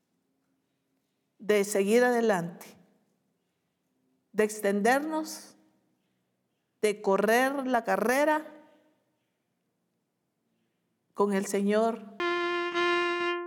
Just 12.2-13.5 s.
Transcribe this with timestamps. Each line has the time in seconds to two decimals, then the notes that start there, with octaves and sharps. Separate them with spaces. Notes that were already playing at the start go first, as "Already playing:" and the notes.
Already playing: F4
12.74 F4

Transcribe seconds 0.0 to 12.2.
de seguir adelante, de extendernos, de correr la carrera con el Señor